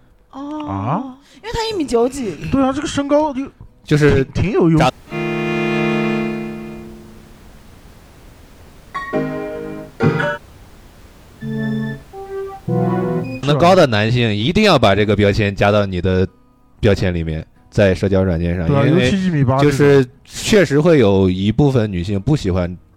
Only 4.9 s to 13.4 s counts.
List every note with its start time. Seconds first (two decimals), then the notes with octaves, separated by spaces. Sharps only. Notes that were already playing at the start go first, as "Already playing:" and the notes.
5.09 D#3 A3 F4
8.95 C#6 A#6
9.13 D#3 G#3 C4
10.00 C#3 E3 A3 G4 A#4
10.19 D5 A#5 E6 F#6 G#6
11.41 C#3 A3 A6
12.13 G4
12.67 B2 E3 F#3 F4 F#4 B4
13.21 A#2 C4 D#7